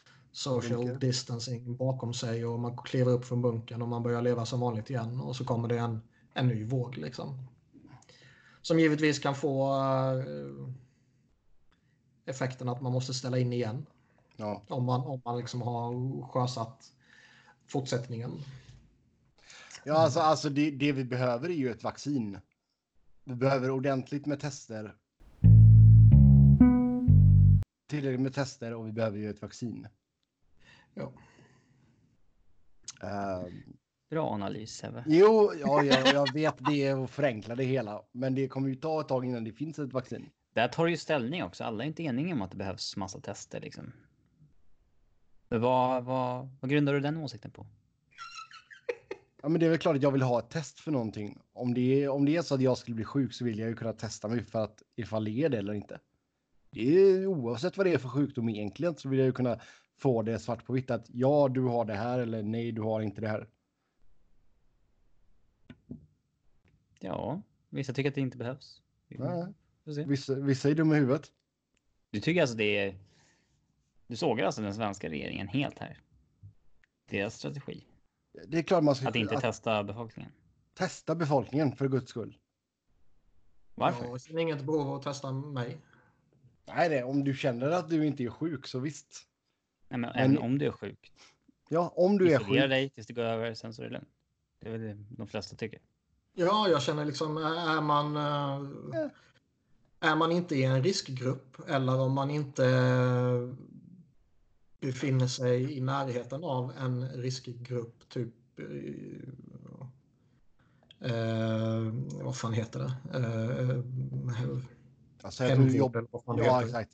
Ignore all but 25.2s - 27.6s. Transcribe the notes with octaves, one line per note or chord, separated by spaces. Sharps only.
A1
C#2
B3
G1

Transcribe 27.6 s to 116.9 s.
Tillräckligt med tester och vi behöver ju ett vaccin. Ja. Ehm, Bra analys Sebbe. jo, ja, jag, jag vet det är att förenkla det hela. Men det kommer ju ta ett tag innan det finns ett vaccin. Där tar du ju ställning också. Alla är inte eniga om att det behövs massa tester liksom. Vad, vad, vad grundar du den åsikten på? Ja, men det är väl klart att jag vill ha ett test för någonting. Om det, är, om det är så att jag skulle bli sjuk så vill jag ju kunna testa mig för att ifall det är det eller inte. Det är, oavsett vad det är för sjukdom egentligen så vill jag ju kunna få det svart på vitt att ja, du har det här eller nej, du har inte det här. Ja, vissa tycker att det inte behövs. Nej. Vissa, vissa är dumma i huvudet. Du tycker alltså det är... Du sågar alltså den svenska regeringen helt här? Deras strategi? Det är klart man ska Att inte att testa befolkningen? testa befolkningen för guds skull. Varför? Jag känner inget behov av att testa mig. Nej, det, om du känner att du inte är sjuk så visst. Nej, men, Men- även om du är sjuk. Ja, om du är Isolera sjuk. dig tills det går över, sen så är det lugnt. Det är väl det de flesta tycker. Ja, jag känner liksom, är man... Är man inte i en riskgrupp eller om man inte befinner sig i närheten av en riskgrupp, typ... eh, eh, vad fan heter det? Eh, Alltså, hemvård jobb, ja, exakt.